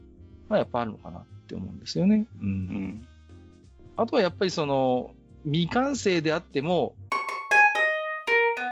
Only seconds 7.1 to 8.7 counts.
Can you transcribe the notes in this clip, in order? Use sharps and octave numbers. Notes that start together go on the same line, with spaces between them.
C#6
C#6
G#5
D#5
A#4
B3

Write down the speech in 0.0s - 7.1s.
まあ、やっぱあるのかなって思うんですよね。うん。うん、あとはやっぱりその、未完成であっても、